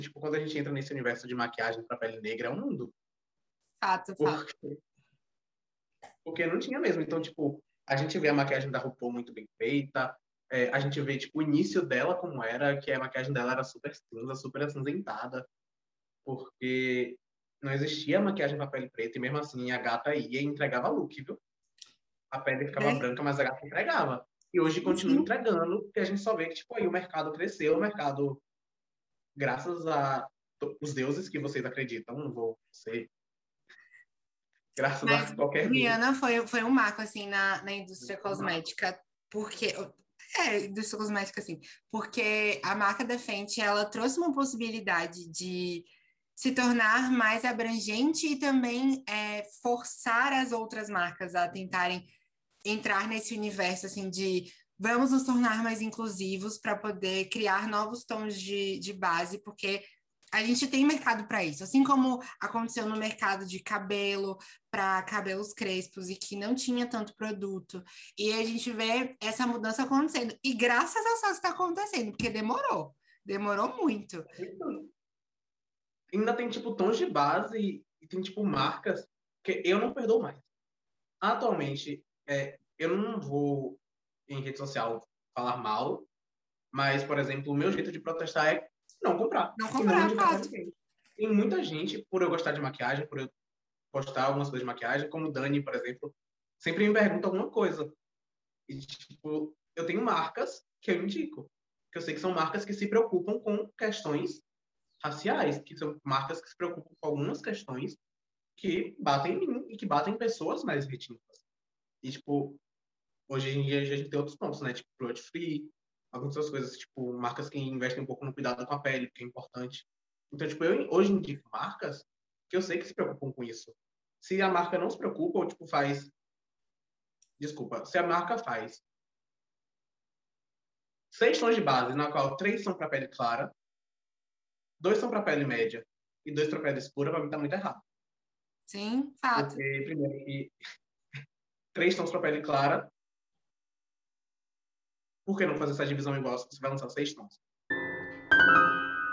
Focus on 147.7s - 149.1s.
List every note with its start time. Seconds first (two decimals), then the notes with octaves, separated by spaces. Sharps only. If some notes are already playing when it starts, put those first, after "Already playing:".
Already playing: A6 B6
148.31 G6
148.40 F#6
148.48 E6
148.55 D#6